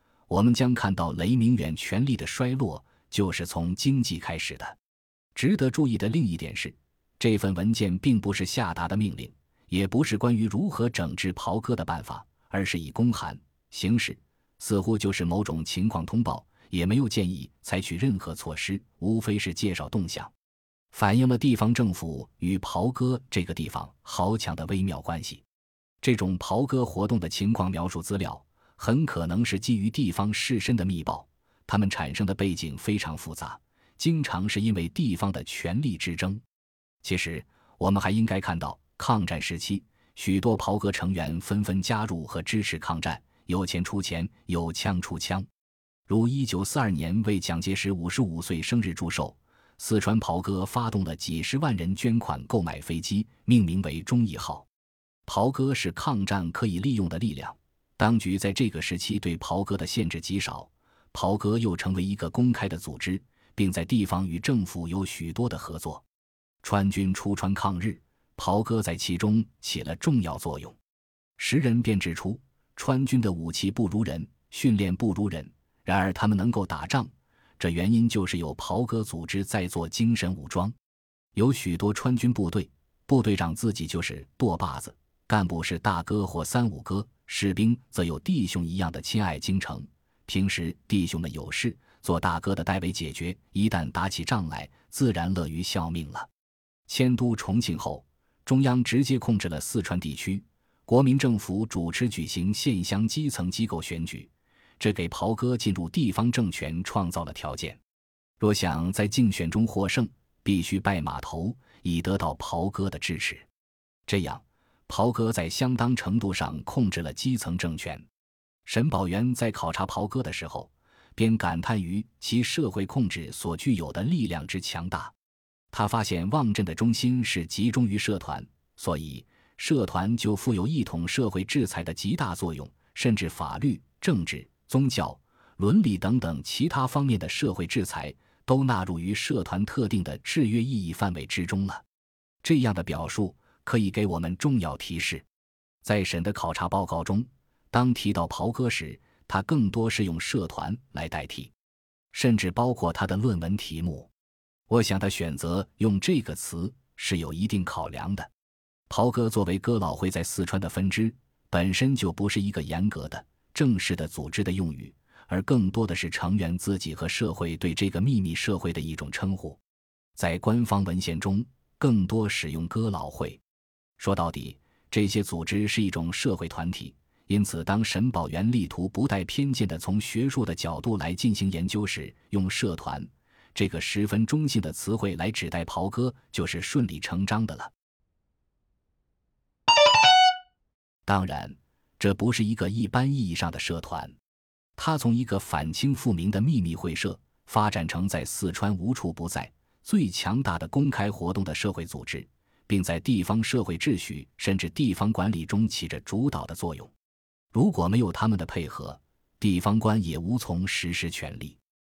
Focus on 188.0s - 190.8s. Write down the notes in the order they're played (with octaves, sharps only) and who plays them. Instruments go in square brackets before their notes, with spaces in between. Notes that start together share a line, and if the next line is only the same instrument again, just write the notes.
[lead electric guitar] A#5
D5
B5
A5
F#5